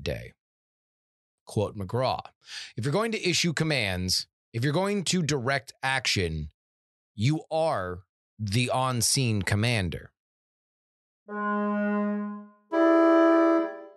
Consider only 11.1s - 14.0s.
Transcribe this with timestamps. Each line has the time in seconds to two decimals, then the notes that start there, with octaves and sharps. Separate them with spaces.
11.29 G#3
12.72 E4 G4 G#4 D5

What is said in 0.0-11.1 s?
day quote McCraw. If you're going to issue commands, if you're going to direct action, you are the on scene commander.